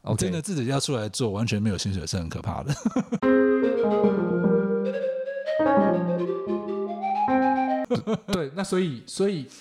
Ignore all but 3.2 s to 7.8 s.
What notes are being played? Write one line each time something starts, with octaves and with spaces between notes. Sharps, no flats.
C4 G#4
A#3 C5
A#4
G#3
G#4
G3 A#4
F3
F3
G3
C5
C#5
C5
C#5
D#5
D#4
C#4 C#5
G3 D#5
F3
C#5
C5
F4
G4
G#3 F4
G4
F5
G5
G#5
C4 G5
G#5
G5
D#5